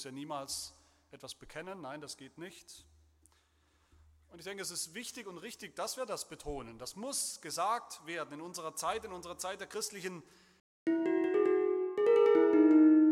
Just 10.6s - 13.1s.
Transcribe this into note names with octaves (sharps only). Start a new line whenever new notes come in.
E4
F#4
F#4
G#4
F#4
G#4
A#4
G#4
G#4
E4
D#4
D#4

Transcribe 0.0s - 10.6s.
ja niemals etwas bekennen. Nein, das geht nicht. Und ich denke, es ist wichtig und richtig, dass wir das betonen. Das muss gesagt werden in unserer Zeit, in unserer Zeit der christlichen